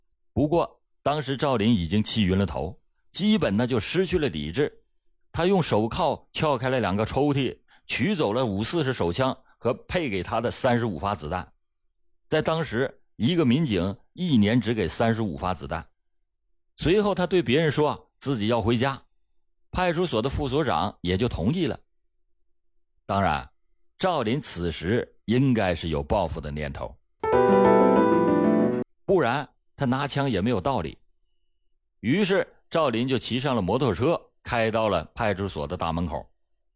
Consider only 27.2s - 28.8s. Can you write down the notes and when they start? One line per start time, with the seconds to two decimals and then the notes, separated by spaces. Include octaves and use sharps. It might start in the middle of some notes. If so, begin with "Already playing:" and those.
27.24 A4
27.32 B2 G4 B4
27.48 G3 B4
27.64 E4 A4
27.80 C4
27.96 A2 G4 B4
28.12 F3
28.28 D4
28.44 A3
28.60 B2